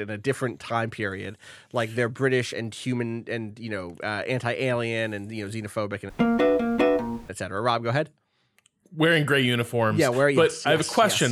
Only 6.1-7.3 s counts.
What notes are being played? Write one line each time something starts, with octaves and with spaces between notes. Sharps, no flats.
A#3
D4 F#4 B4 E5
A#3
D4 F#4 B4 E5
A#2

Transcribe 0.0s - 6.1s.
in a different time period, like they're British and human and you know uh, anti-alien and you know xenophobic and